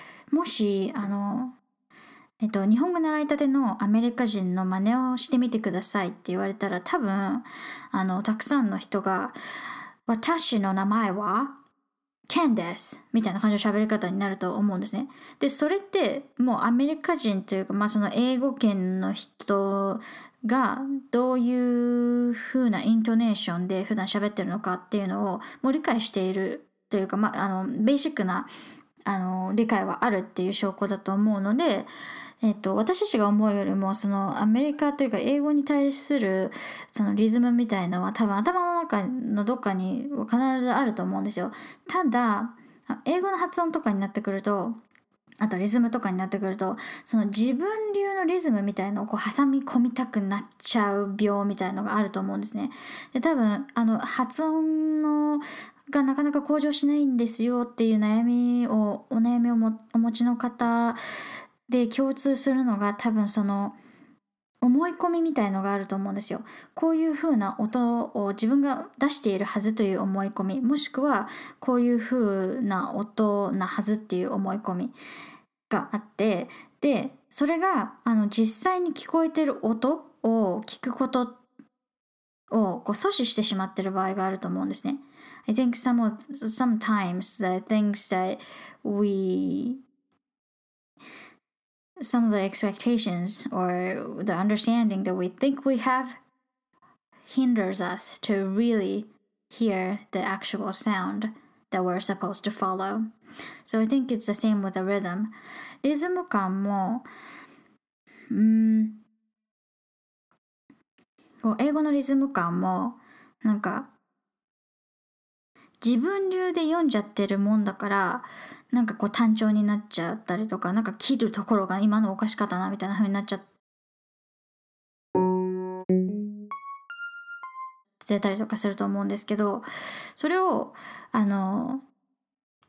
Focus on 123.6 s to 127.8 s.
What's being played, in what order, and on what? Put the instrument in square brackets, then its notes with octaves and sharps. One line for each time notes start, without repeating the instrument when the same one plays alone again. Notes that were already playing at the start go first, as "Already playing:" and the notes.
[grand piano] F#3
[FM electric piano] F#3
G#3
C#6
F6
C6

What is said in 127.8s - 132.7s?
てたりとかすると思うんですけど、それを、あの、